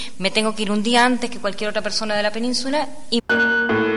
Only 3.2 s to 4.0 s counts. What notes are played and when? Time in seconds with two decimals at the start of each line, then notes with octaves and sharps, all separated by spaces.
3.29 A#3 F#6
3.69 A2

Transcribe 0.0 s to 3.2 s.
me tengo que ir un día antes que cualquier otra persona de la península y